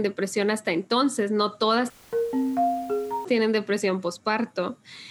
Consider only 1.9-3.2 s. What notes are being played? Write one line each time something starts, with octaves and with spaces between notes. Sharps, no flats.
A#4
C4
F5
G#4
A#5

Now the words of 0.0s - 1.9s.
depresión hasta entonces, no todas